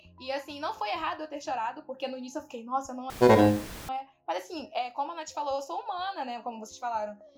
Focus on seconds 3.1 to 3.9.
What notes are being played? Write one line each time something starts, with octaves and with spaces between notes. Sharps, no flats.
B2
A2
G#2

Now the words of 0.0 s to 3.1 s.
E assim, não foi errado eu ter chorado, porque no início eu fiquei, nossa, não